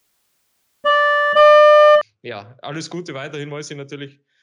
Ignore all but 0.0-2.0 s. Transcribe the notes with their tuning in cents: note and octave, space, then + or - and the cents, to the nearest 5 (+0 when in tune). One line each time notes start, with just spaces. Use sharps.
D5 -5
D5 +35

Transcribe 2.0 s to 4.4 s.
ja, alles Gute weiterhin, Mäusi natürlich.